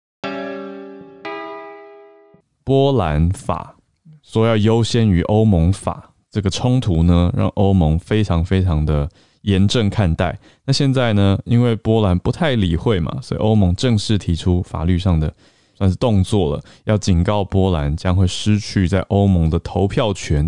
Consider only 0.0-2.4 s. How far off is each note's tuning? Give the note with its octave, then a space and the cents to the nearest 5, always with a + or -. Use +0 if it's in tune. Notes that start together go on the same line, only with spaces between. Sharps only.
G3 +0 C#4 +0 E5 +35
E4 -15 G#4 -40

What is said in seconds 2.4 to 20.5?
波兰法，说要优先于欧盟法，这个冲突呢，让欧盟非常非常的。严正看待。那现在呢？因为波兰不太理会嘛，所以欧盟正式提出法律上的算是动作了，要警告波兰将会失去在欧盟的投票权。